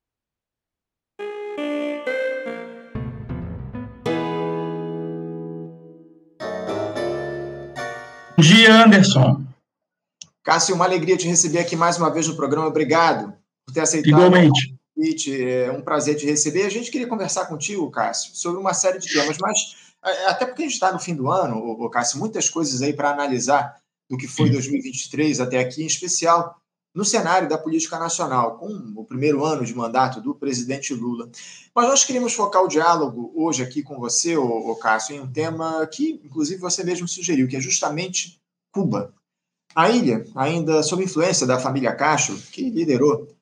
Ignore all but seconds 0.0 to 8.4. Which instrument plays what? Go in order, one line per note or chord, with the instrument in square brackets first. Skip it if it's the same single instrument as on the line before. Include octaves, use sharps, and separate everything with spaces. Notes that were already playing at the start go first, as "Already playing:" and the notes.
[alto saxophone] G#4
D4
C5
A#3
[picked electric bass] C#2 B2 A3
G#1
D#1 C3 F3 B3
A1 E2
C2
A2 B3
[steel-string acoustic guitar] E3 B3 D#4 G#4 B4
[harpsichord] F#2 A3 D#4
C2 G#2 C3 E5 D6
C#2 A#2 A4 D5 A5 B5
F#4 A#4 D5 F5 F#5 A#5